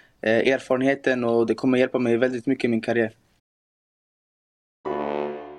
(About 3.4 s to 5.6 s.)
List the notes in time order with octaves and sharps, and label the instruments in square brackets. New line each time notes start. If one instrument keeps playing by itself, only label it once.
[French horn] D2 [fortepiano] F4 F#4 B5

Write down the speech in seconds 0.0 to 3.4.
Eh, erfarenheten och det kommer hjälpa mig väldigt mycket i min karriär.